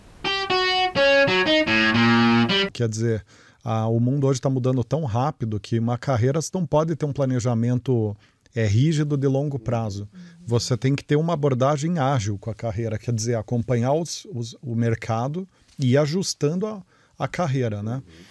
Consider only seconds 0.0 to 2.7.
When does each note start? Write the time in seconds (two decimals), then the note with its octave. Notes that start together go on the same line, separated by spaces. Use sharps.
0.25 G4
0.50 F#4
0.97 C#4
1.28 F#3
1.47 D#4
1.67 A2
1.95 A#2
2.50 G3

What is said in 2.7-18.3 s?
Quer dizer, ah, o mundo hoje está mudando tão rápido que uma carreira você não pode ter um planejamento é rígido de longo prazo. Você tem que ter uma abordagem ágil com a carreira, quer dizer, acompanhar os, os, o mercado e ir ajustando a, a carreira, né?